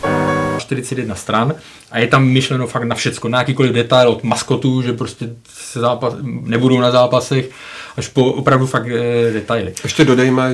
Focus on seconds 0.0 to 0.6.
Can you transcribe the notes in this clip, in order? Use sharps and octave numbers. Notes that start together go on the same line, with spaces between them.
G#2 D#3 G3 B3 C#5
C#5